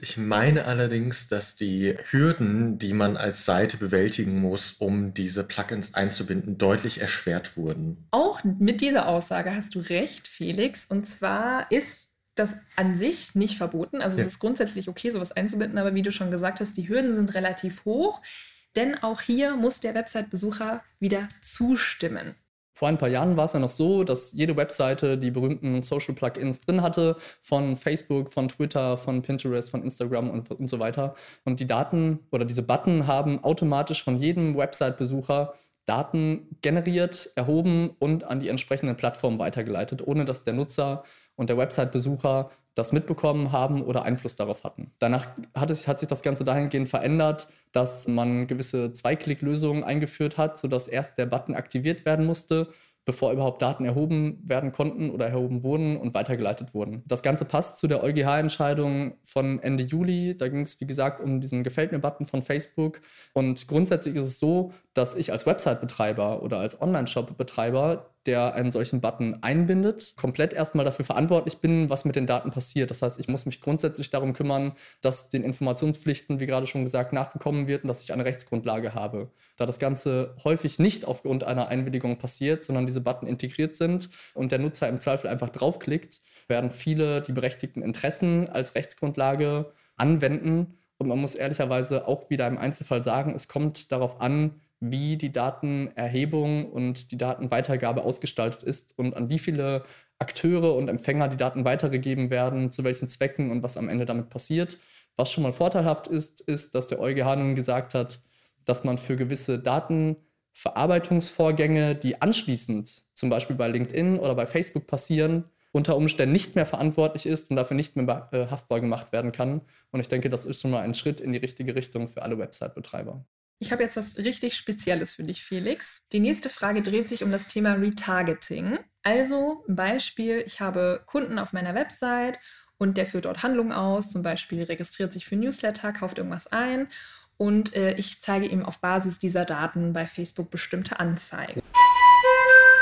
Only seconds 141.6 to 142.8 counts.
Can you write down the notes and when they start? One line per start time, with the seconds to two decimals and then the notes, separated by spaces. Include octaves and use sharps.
141.75 B5
141.94 B5
142.23 C5
142.48 G6